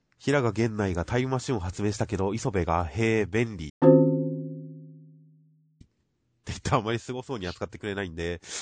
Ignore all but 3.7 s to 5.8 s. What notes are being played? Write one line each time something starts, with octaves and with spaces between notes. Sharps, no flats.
D#3 C4 C#4 F4 F#4 C5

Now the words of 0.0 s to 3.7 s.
平賀源内がタイムマシンを発明したけど、磯部が、へえ、便利。